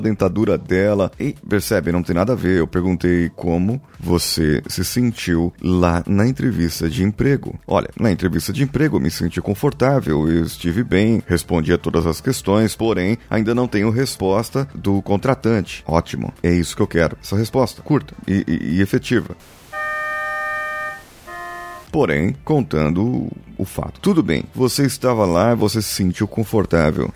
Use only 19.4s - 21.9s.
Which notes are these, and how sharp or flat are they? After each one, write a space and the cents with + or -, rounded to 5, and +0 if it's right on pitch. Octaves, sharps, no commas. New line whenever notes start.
D#5 -30 G5 +0
F4 +0 D#5 +0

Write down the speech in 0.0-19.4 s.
dentadura dela. E percebe, não tem nada a ver. Eu perguntei como você se sentiu lá na entrevista de emprego. Olha, na entrevista de emprego me senti confortável, eu estive bem, respondi a todas as questões, porém ainda não tenho resposta do contratante. Ótimo, é isso que eu quero. Essa resposta curta e, e, e efetiva.